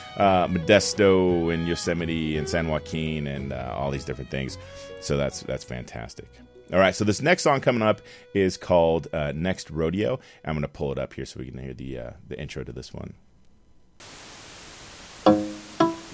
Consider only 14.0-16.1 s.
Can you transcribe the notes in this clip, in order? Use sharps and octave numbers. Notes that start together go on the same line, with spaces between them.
G#2
E4